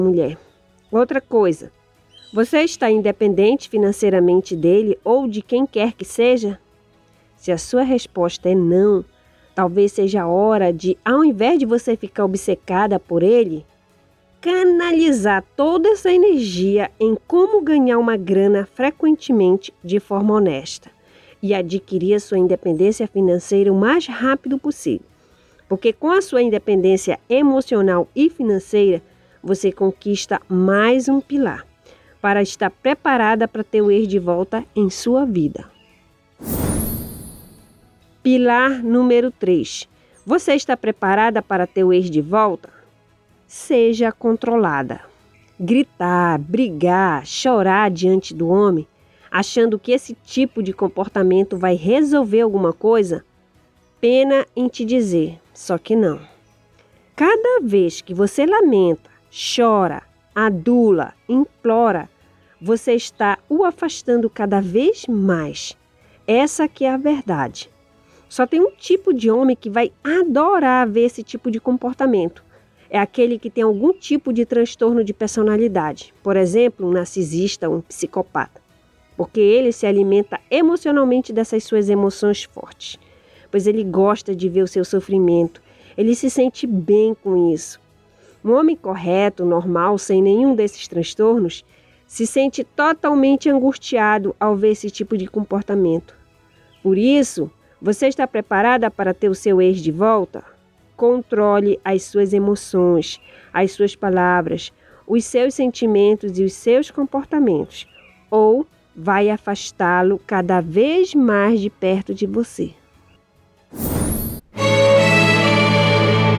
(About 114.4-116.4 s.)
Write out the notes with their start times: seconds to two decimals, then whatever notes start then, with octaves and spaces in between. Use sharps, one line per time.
114.57 A2 E3 G#3 D4 C#5
114.99 E5
115.40 D5